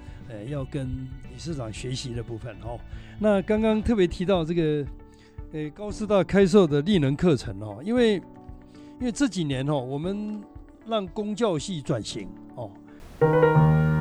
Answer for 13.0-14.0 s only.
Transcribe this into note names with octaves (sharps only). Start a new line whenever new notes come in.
D#3 A#4
B4
A#4
D#2